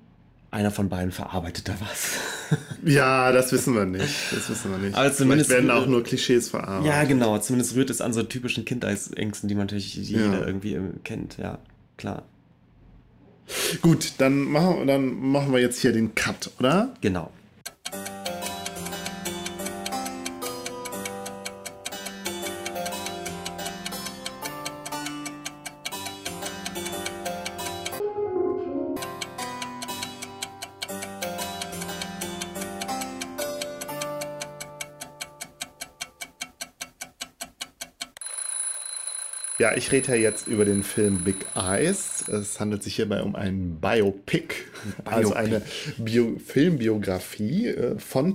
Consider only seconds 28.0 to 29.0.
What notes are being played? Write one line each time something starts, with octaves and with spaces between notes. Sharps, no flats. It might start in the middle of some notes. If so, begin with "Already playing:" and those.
Already playing: G#4
G#4
F#4
F4
F4
C#4
D#4